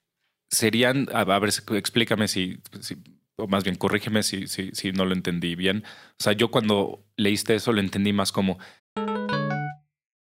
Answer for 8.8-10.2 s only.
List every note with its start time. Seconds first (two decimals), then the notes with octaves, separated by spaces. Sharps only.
8.97 G#3 A4
9.08 A4
9.15 B4
9.29 B4
9.32 D3 C#5
9.51 F#5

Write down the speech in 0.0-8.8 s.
serían, a ver, explícame si, o más bien corrígeme si, si, si no lo entendí bien. O sea, yo cuando leíste eso lo entendí más como